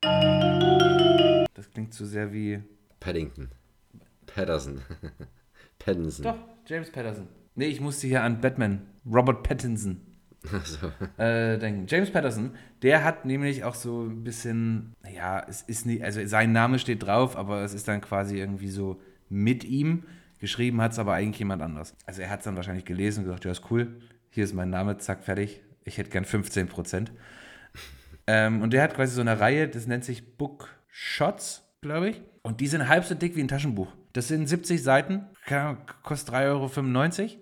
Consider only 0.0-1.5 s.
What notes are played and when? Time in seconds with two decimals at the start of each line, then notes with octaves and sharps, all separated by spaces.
0.03 F2 C#3 F#3 D#4 D#5
0.22 D#4 D#5
0.41 F4 F5
0.61 F#4 F#5
0.80 F4 F5
0.99 E4 E5
1.18 D#4 D#5